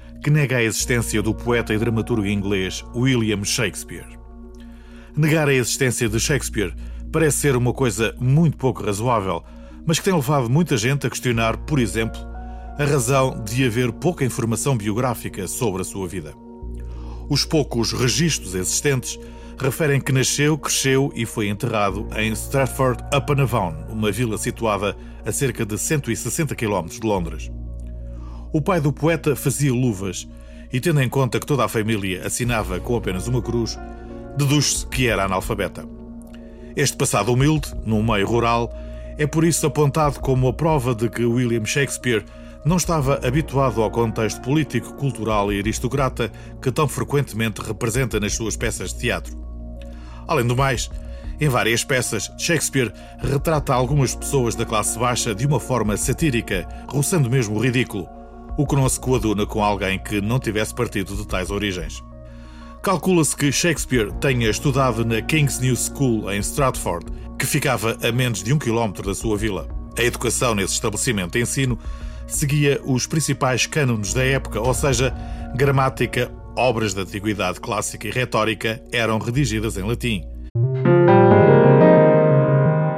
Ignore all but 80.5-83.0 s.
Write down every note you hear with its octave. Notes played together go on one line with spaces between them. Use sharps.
A#2
C3
C#3 F3
A#2 G3
G#2 G#3
D#3
C#3 A#3
C#3 C4
F3 D#4
D#3
D#3
C#3
C#3
D#3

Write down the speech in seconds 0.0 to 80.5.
que nega a existência do poeta e dramaturgo inglês William Shakespeare. Negar a existência de Shakespeare parece ser uma coisa muito pouco razoável, mas que tem levado muita gente a questionar, por exemplo, a razão de haver pouca informação biográfica sobre a sua vida. Os poucos registros existentes referem que nasceu, cresceu e foi enterrado em Stratford-upon-Avon, uma vila situada a cerca de 160 km de Londres. O pai do poeta fazia luvas e, tendo em conta que toda a família assinava com apenas uma cruz, deduz-se que era analfabeta. Este passado humilde, num meio rural, é por isso apontado como a prova de que William Shakespeare não estava habituado ao contexto político, cultural e aristocrata que tão frequentemente representa nas suas peças de teatro. Além do mais, em várias peças, Shakespeare retrata algumas pessoas da classe baixa de uma forma satírica, roçando mesmo o ridículo, o que não se coaduna com alguém que não tivesse partido de tais origens. Calcula-se que Shakespeare tenha estudado na King's New School em Stratford, que ficava a menos de um quilómetro da sua vila. A educação nesse estabelecimento de ensino seguia os principais cânones da época, ou seja, gramática, obras da antiguidade clássica e retórica eram redigidas em latim.